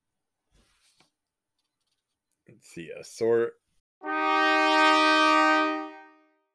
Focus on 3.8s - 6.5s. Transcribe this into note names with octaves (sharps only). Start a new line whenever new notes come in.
D#4 G4